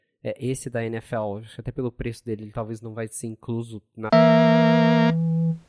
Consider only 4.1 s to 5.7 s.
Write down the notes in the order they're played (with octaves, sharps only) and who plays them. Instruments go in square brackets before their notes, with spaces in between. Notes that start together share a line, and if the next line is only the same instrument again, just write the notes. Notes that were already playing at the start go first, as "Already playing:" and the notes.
[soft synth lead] E3 [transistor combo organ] A#3 [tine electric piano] E5